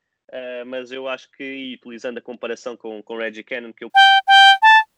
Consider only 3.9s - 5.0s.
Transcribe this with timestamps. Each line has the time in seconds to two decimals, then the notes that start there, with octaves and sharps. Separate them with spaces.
3.95 G5
4.28 G5
4.62 A5